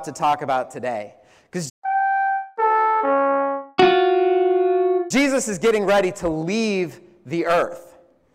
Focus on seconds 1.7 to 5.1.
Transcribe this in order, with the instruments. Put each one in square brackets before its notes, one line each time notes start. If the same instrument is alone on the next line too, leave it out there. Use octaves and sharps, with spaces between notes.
[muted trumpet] G5
A4
C#4
[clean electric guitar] F4 F#4